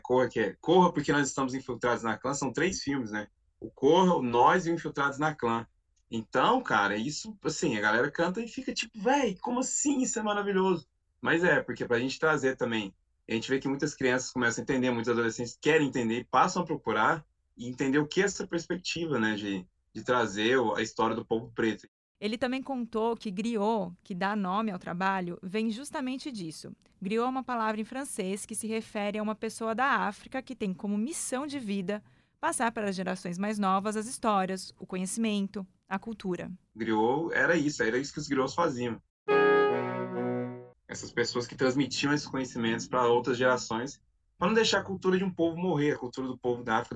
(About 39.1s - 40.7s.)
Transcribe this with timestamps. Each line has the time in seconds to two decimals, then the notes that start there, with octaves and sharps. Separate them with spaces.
39.29 F#2 D#3 F#3 G#4
39.69 B2 F#3
40.10 B2 F#3